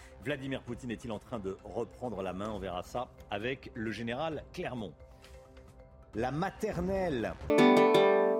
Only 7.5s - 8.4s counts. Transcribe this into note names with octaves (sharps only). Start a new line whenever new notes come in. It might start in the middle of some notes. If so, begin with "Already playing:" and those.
Already playing: A3 D4
G3 B3
A3
G3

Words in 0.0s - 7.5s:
Vladimir Poutine est-il en train de reprendre la main? On verra ça avec le général Clermont la maternelle